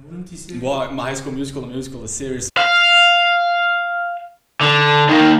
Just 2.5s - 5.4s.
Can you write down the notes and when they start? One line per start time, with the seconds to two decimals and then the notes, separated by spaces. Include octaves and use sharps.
2.58 F5
4.61 D3
5.09 D#3 A#3